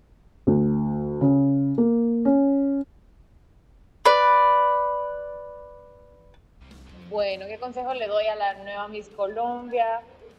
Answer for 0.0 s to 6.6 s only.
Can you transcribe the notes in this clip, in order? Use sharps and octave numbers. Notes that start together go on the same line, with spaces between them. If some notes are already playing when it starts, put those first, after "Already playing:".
D2
C#3
A#3
C#4
B4 D5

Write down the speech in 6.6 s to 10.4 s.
Bueno, ¿qué consejo le doy a la nueva Miss Colombia?